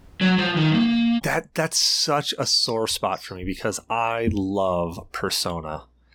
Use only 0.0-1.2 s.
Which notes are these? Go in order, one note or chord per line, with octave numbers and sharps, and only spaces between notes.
F#3
F3
D#3
A#3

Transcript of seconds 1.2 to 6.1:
That that's such a sore spot for me because I love Persona,